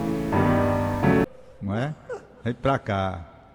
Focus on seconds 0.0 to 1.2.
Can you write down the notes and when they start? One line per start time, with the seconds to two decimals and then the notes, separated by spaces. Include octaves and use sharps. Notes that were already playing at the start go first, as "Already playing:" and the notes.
Already playing: C#3 E3 A3
0.32 G2 D#3 G3 B3 D#4
1.03 C#3 F#3 A3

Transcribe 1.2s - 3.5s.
Não é? Vem pra cá.